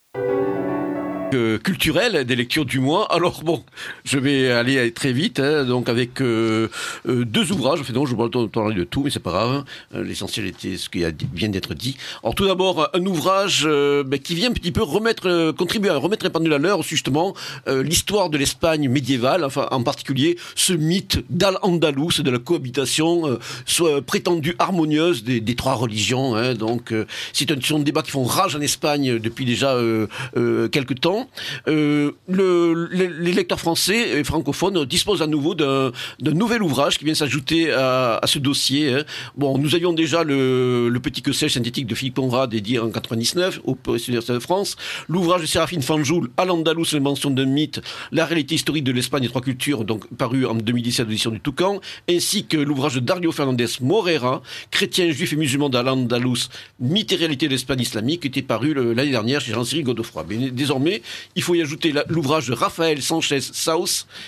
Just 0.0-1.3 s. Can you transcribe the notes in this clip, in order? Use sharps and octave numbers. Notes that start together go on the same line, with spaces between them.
C#3 G4 B4
C#4
F#3 D4
C#4 E4
C#3 D4 F#4
F#3 C#5 E5
E5